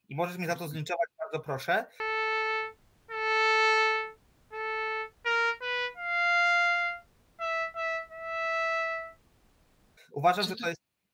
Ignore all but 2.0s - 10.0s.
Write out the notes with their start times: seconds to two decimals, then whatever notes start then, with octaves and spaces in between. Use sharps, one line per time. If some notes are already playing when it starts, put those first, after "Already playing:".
Already playing: A4
3.11 A4
4.53 A4
5.25 A#4
5.61 B4
5.97 F5
7.40 E5
7.76 E5
8.11 E5